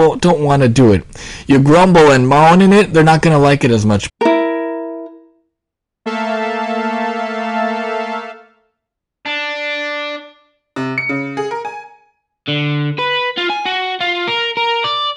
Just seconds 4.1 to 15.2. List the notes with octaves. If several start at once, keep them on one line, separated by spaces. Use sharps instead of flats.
E4 A#4
A3 A#3 A4 E5 F5 A5
D4
C3
C#7
C#3
G#4
A#4
G#5
D3
B4
F4
G#5
F#4
F4
A#4
A#4
D5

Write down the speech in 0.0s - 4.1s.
don't want to do it. You grumble and moan in it, they're not going to like it as much.